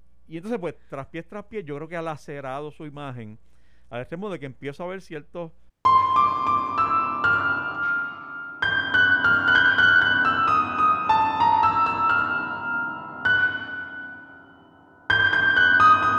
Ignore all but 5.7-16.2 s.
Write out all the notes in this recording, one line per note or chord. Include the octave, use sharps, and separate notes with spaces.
C6
D6
D6
E6
F6
G6
F#6
F6
F#6
G6
F#6
F#6
E6
D#6
D#6
A5
A#5
E6
E6
F6
F#6
G6
G6
F#6
D#6
D#6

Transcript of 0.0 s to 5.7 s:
y entonces, pues, tras pies tras pies, yo creo que ha lacerado su imagen al extremo de que empiezo a ver ciertos,